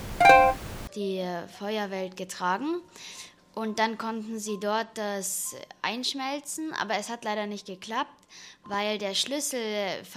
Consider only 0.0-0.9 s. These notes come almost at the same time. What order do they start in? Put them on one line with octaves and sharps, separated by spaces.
F5 G5 C5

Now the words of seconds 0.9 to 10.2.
die Feuerwelt getragen. Und dann konnten sie dort das einschmelzen, aber es hat leider nicht geklappt, weil der Schlüssel